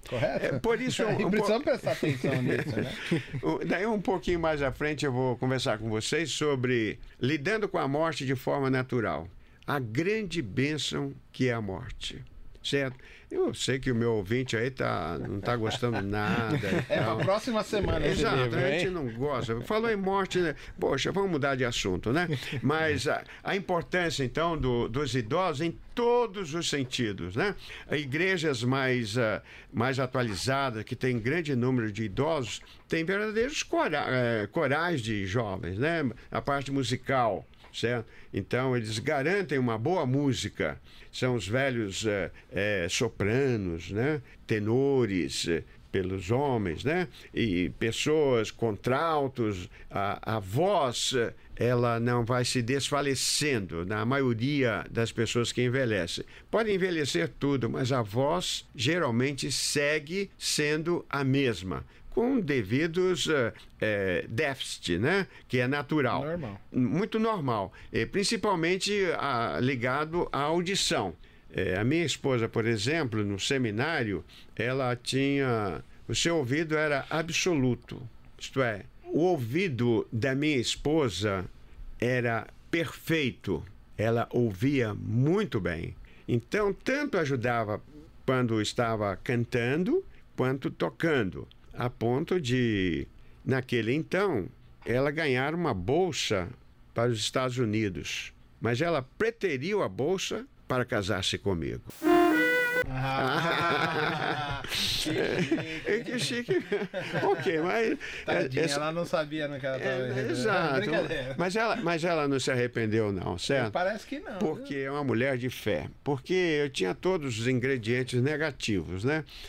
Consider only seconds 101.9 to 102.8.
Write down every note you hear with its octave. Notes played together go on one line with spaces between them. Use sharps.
D#4 F4
B4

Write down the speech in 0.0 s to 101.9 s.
correto? É, por isso, um, um precisamos prestar atenção nisso, né? Daí um pouquinho mais à frente eu vou conversar com vocês sobre lidando com a morte de forma natural a grande bênção que é a morte. certo? Eu sei que o meu ouvinte aí tá, não está gostando nada. É tal. pra próxima semana Exato, livro, a gente não gosta. Falou em morte, né? Poxa, vamos mudar de assunto, né? Mas a, a importância, então, do- dos idosos em todos os sentidos, né? Igrejas mais, ah, mais atualizadas, que têm grande número de idosos, têm verdadeiros cora- eh, corais de jovens, né? A parte musical. Certo? Então, eles garantem uma boa música. São os velhos eh, eh, sopranos, né? tenores, eh, pelos homens, né? E pessoas contraltos, a, a voz ela não vai se desfalecendo na maioria das pessoas que envelhecem. Pode envelhecer tudo, mas a voz geralmente segue sendo a mesma. Com devidos eh, déficit, né? Que é natural. Normal. Muito normal. Eh, principalmente ah, ligado à audição. É, a minha esposa, por exemplo, no seminário, ela tinha. O seu ouvido era absoluto. Isto é, o ouvido da minha esposa era perfeito. Ela ouvia muito bem. Então, tanto ajudava quando estava cantando, quanto tocando. A ponto de, naquele então, ela ganhar uma bolsa para os Estados Unidos. Mas ela preteriu a bolsa para casar-se comigo.